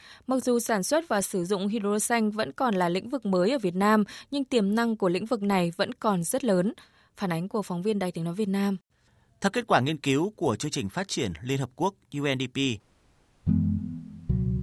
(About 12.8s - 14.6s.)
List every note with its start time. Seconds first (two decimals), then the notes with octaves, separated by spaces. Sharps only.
13.46 F#2 E3 G#3 B3
14.29 C#2 B2 F#3